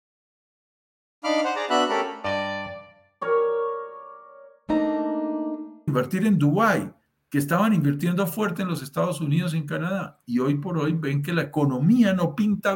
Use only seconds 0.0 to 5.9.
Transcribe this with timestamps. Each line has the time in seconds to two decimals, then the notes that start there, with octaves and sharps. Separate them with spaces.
1.24 D4 D#4 F5 B5 D6 F6
1.44 C5 F#5
1.56 G#4 D5 A#5
1.70 B3 D4 F#4 E5 B5 F#6
1.89 A3 C#4 G4 A4 A#4 B5
2.25 G2 D5 D#5
3.21 A#4 C#5 D5
4.69 A3 A#3 D4 D#4 A#5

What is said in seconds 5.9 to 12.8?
invertir en Dubái, que estaban invirtiendo fuerte en los Estados Unidos y en Canadá, y hoy por hoy ven que la economía no pinta